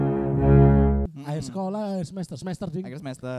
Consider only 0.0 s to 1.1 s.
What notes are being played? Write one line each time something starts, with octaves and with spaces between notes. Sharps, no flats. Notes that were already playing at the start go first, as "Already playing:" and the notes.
Already playing: C#2 C#3
C#2 C#3